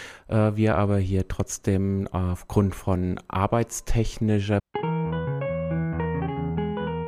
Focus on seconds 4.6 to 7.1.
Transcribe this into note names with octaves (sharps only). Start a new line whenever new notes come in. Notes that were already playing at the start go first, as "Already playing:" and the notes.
G#4
E3 A#4
E2
B4
C#3
C#5
E2
E3
E2
A#4
C#3
G4
G#4
E2
G#3 G#4
E2 B4
A#4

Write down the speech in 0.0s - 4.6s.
Wir aber hier trotzdem aufgrund von arbeitstechnischer